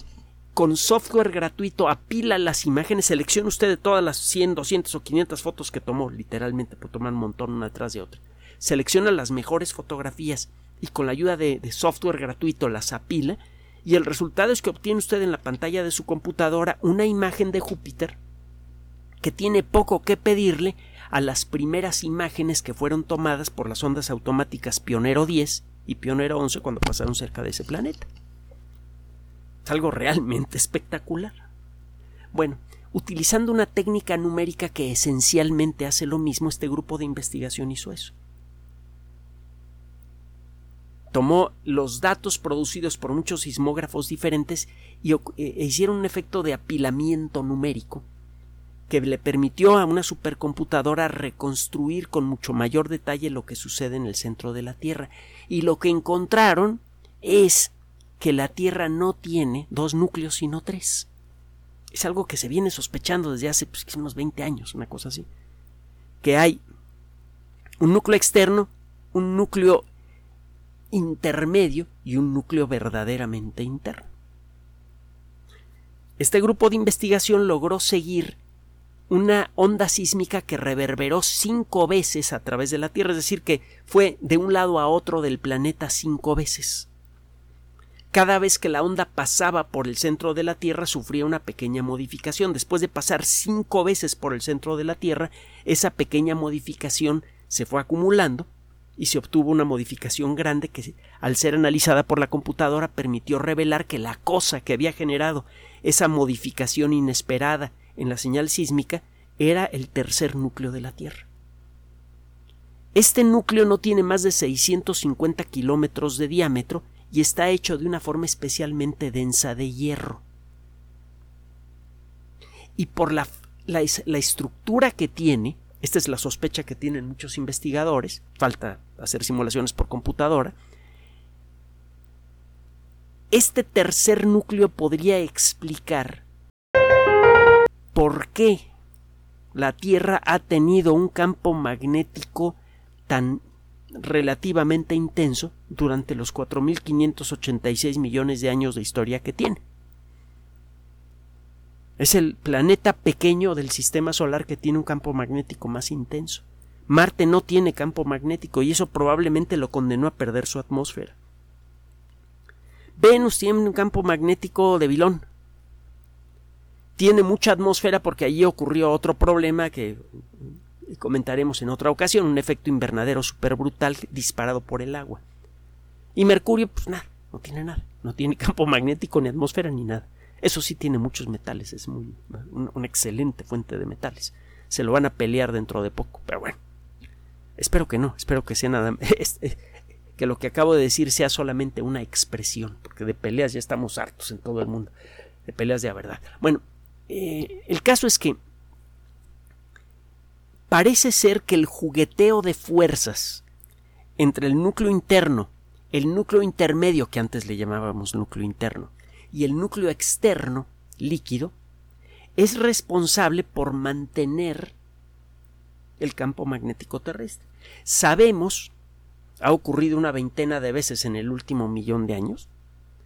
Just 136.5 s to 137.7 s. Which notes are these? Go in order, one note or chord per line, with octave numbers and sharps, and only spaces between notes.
C5
C5
G#4
A#4
A#4
A#4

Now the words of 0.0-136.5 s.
Con software gratuito apila las imágenes, selecciona usted de todas las 100, 200 o 500 fotos que tomó, literalmente, por tomar un montón una detrás de otra. Selecciona las mejores fotografías y con la ayuda de, de software gratuito las apila y el resultado es que obtiene usted en la pantalla de su computadora una imagen de Júpiter que tiene poco que pedirle a las primeras imágenes que fueron tomadas por las ondas automáticas Pionero 10 y Pionero 11 cuando pasaron cerca de ese planeta. Es algo realmente espectacular. Bueno, utilizando una técnica numérica que esencialmente hace lo mismo, este grupo de investigación hizo eso. Tomó los datos producidos por muchos sismógrafos diferentes y e hicieron un efecto de apilamiento numérico que le permitió a una supercomputadora reconstruir con mucho mayor detalle lo que sucede en el centro de la Tierra. Y lo que encontraron es que la Tierra no tiene dos núcleos sino tres. Es algo que se viene sospechando desde hace pues, unos 20 años, una cosa así. Que hay un núcleo externo, un núcleo intermedio y un núcleo verdaderamente interno. Este grupo de investigación logró seguir una onda sísmica que reverberó cinco veces a través de la Tierra, es decir, que fue de un lado a otro del planeta cinco veces. Cada vez que la onda pasaba por el centro de la Tierra sufría una pequeña modificación. Después de pasar cinco veces por el centro de la Tierra, esa pequeña modificación se fue acumulando y se obtuvo una modificación grande que, al ser analizada por la computadora, permitió revelar que la cosa que había generado esa modificación inesperada en la señal sísmica era el tercer núcleo de la Tierra. Este núcleo no tiene más de 650 kilómetros de diámetro y está hecho de una forma especialmente densa de hierro. Y por la, la, la estructura que tiene, esta es la sospecha que tienen muchos investigadores, falta hacer simulaciones por computadora, este tercer núcleo podría explicar